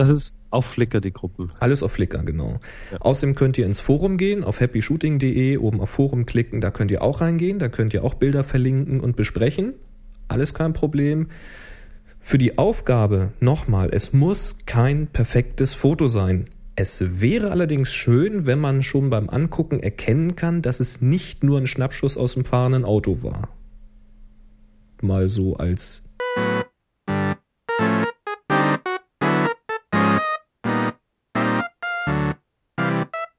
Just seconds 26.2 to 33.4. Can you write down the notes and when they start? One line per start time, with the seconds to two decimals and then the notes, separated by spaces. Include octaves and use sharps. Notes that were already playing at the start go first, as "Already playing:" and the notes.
Already playing: B4
26.36 A2 F#3 B3
27.08 G2 D3 G3
27.69 A#4
27.79 A2 F3 A3 C#4 A4
28.02 A#4
28.27 G#4
28.50 D3 G3 C4 D#4 G4
28.86 F#4
29.21 D3 F#3 B3 E4 G#4
29.45 A#4
29.69 A4
29.93 G#2 F3 G#3 C#4 D#5
30.64 A#2 G3 B3 D#4
31.35 A#2 G3 C4 D#4 E5
31.59 F5
31.83 F5
32.07 D2 D3 F#3
32.78 C3 E3 G3 F5
33.14 E5